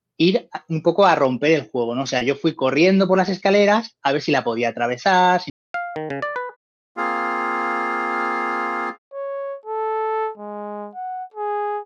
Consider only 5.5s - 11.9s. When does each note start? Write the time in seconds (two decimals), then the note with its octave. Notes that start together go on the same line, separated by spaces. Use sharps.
5.74 F5
5.96 D#3
6.10 C#3
6.22 D5
6.36 B4
6.97 A#3 C4 F4 G#4 F5
9.14 C#5
9.66 A4
10.38 G#3
10.95 F#5
11.34 G#4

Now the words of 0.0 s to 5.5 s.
ir un poco a romper el juego, ¿no? O sea, yo fui corriendo por las escaleras a ver si la podía atravesar, si